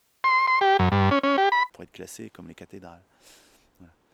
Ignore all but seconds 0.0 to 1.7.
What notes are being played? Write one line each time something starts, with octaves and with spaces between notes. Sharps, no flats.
C6
C6
G4
F#2
G2
C#4
C#4
G4
B5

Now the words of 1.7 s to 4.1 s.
pourraient être classés comme les cathédrales.